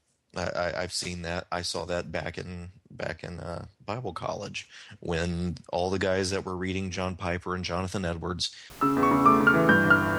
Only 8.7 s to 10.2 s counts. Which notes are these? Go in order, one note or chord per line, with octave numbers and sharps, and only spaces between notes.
C#3 E6
E2
C#6
C#3
A3 D6
C#3
F6
E3
G2 G6
G1
F6